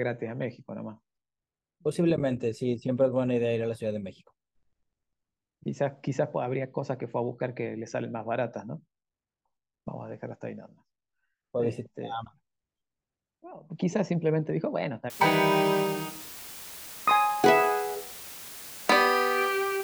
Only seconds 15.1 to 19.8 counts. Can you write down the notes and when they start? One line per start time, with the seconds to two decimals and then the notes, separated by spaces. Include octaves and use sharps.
15.21 D#3 E3 G3 D#4 F#5 G5 B5 C#7
17.07 G#5 C6 D#6
17.44 G#4 B4 E5 F#5
18.89 B3 G4 D5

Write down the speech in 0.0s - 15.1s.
gratis a México nomás. Posiblemente, sí, siempre es buena idea ir a la Ciudad de México. Quizás, quizás pues, habría cosas que fue a buscar que le salen más baratas, ¿no? Vamos a dejar hasta ahí nada más. Este, bueno, quizás simplemente dijo, bueno, está